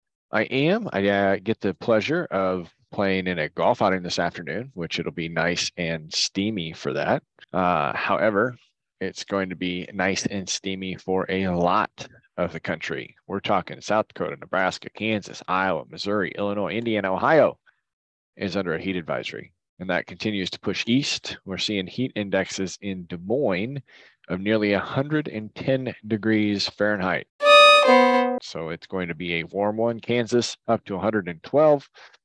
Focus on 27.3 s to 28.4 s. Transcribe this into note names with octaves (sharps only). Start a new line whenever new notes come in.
D5 D#6
B3 C5